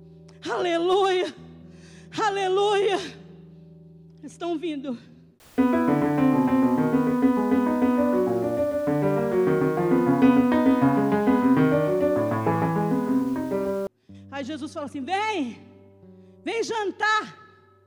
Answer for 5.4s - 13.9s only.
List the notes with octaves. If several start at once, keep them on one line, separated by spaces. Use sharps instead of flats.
B3
E4
D3
D3
C4
B2
C4
B2
D#3
B3
B3
B3
G#3
B3
D#4
B3
D4
F#3
A#2
D4
D4
D4
D3
G3
A#3
F#3
D#3
D#3
F3
B3
C#3
B3
B3
D#4
B3
C#3
G#3
G#3
B3
C3
D#3
D4
F#3
D4
A2
A2
E3
E3
G#3
B3
C3
C3
D#4
G3
G3